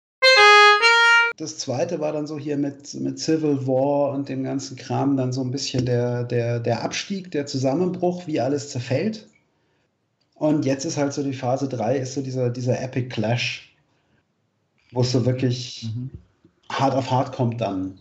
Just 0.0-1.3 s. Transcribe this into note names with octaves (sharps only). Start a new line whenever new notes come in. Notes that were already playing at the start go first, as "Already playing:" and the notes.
C5
G#4
A#4